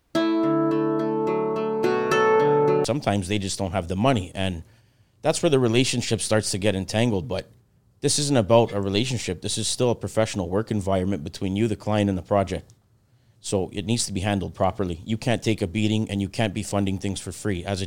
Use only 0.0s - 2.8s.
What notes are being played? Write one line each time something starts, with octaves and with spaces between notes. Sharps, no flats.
A3 E4
D3
A3
A3
F#3
A3
B2 F#4
F#3 A4
D3
F#3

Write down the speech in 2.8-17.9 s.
Sometimes they just don't have the money, and that's where the relationship starts to get entangled. But this isn't about a relationship. This is still a professional work environment between you, the client, and the project. So it needs to be handled properly. You can't take a beating, and you can't be funding things for free as a